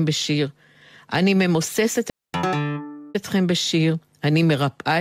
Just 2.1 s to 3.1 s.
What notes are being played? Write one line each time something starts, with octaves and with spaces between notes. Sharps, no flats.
F2
F#3
D3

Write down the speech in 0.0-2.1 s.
בשיר, אני ממוססת